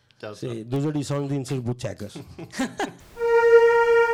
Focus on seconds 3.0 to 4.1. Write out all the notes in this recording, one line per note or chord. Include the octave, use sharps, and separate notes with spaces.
A#4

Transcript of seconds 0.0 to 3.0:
Ja Sí, dos horitzons dins les butxeques.